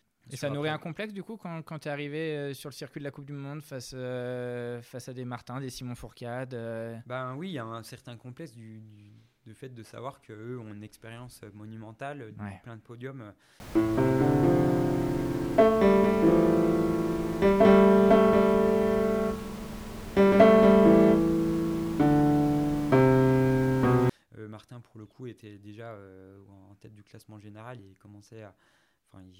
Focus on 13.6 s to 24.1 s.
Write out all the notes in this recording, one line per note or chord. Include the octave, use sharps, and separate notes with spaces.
A2
C3
D3
F3
A3
G3
G3
E3
F3
G3
A3
G3
A3
G3
G3
G3
A3
G3
E3
D3
C3
B2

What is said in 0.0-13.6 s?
Et ça nourrit un complexe du coup quand, quand tu es arrivé euh, sur le circuit de la Coupe du Monde face, euh, face à des Martins, des Simon Fourcade euh? Ben oui, il y a un certain complexe du, du, fait de savoir qu'eux ont une expérience monumentale, plein de podiums.